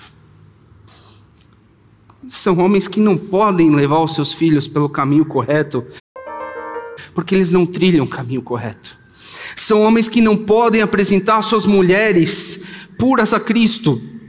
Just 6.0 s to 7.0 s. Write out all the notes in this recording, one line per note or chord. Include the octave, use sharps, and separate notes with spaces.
C5
A#3 D#4 A4 D5
C5
A#3 D#4 A4 A#4
C5
A#4